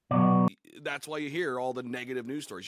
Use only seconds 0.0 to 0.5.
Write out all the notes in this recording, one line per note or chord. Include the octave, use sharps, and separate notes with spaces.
B2 F#3 B3 D5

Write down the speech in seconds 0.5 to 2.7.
that's why you hear all the negative news stories.